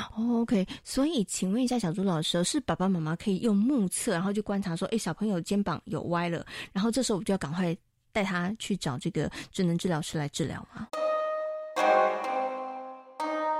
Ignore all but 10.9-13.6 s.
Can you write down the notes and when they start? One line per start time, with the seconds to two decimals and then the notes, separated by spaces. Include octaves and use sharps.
10.93 D#5
11.76 G3 G#3 F#4 C5
12.24 C4
13.20 D#4